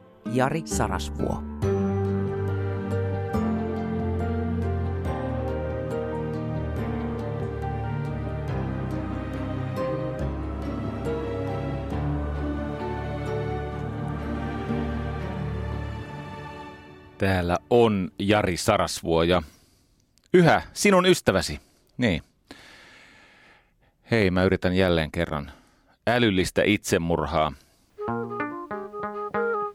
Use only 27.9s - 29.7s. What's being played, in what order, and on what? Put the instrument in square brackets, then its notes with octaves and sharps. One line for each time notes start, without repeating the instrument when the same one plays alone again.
[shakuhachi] G#4
[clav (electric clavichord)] A#2 [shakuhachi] A#4
[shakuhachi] G4
G#4
[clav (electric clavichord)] D4
[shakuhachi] F4
[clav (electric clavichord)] G#3 [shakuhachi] G4
[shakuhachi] G#4
[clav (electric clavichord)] G#3
[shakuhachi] G#4
[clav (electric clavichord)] G#3 [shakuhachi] A#4
[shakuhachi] G#4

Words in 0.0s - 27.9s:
Jari Sarasvuo. Täällä on Jari Sarasvuo ja yhä sinun ystäväsi. Niin. Hei, mä yritän jälleen kerran älyllistä itsemurhaa.